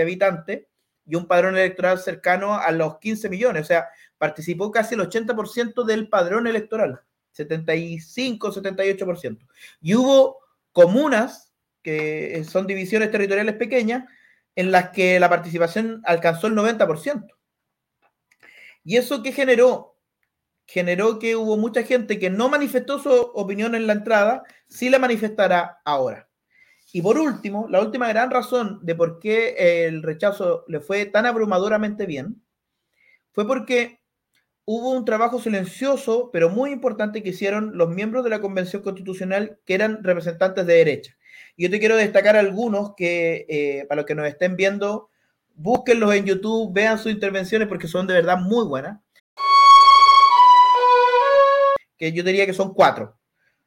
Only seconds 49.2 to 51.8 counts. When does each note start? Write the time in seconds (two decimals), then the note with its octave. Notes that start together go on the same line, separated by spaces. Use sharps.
49.41 C#6
50.32 B5
50.77 B4
51.22 C#5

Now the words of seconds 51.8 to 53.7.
que yo diría que son cuatro.